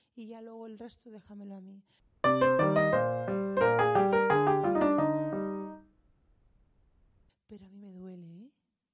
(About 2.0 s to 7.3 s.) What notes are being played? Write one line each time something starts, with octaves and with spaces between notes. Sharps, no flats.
C3 D5
C5
D#3 G3 D5
D#5
A#2 C5
G3
C5
A#2 A#4
G#4
G3 G4
A#4
D3 G#4
G4
G3 F4
D#4
D4
D3 D#4
G3